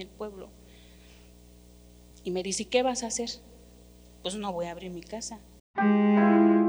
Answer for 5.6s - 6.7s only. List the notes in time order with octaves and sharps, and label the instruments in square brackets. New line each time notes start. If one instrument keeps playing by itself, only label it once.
[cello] G#3 [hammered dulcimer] G4
[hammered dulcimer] E4 F4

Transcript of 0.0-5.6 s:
el pueblo. Y me dice, ¿qué vas a hacer? Pues no voy a abrir mi casa,